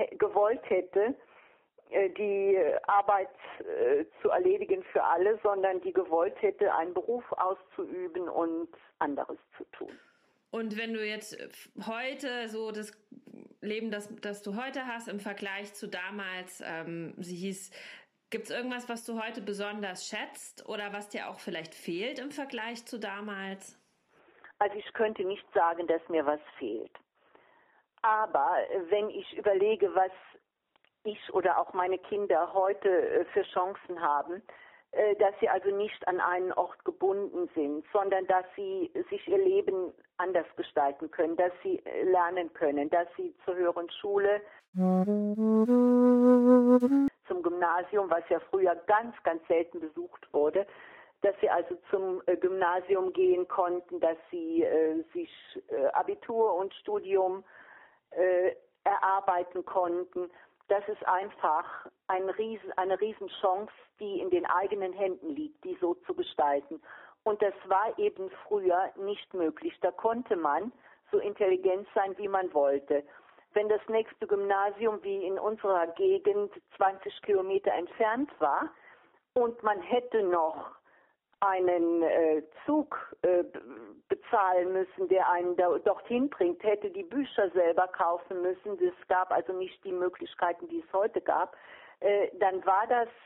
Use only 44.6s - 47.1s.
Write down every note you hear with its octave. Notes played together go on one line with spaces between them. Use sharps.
F#3
G#3
A3
B3
B3
C#4